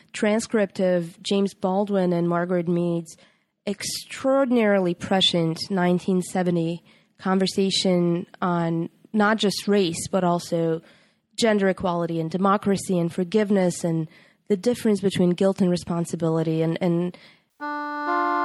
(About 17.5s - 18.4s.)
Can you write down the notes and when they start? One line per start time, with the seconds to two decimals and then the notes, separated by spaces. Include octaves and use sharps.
17.61 D4
18.07 F4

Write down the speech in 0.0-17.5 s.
transcript of James Baldwin and Margaret Mead's extraordinarily prescient 1970 conversation on not just race, but also gender equality and democracy and forgiveness and the difference between guilt and responsibility and, and